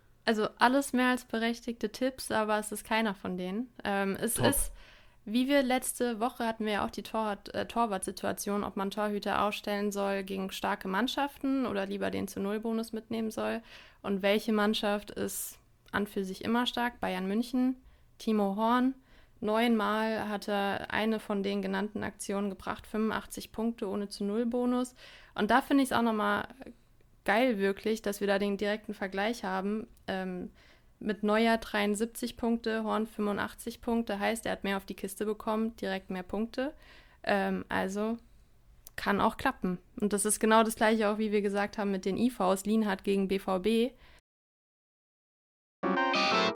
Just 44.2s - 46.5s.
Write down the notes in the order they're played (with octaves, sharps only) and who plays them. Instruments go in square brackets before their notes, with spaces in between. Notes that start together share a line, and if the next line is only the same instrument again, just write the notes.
[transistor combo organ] F#3 G3 [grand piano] C4 C#4 F4
[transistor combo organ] C5 G5 A#5
[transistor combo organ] G3 [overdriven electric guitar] G4 D#5
[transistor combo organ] F#3 C4 E5 [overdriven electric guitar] A3 E4 [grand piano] G#4 A#4 D6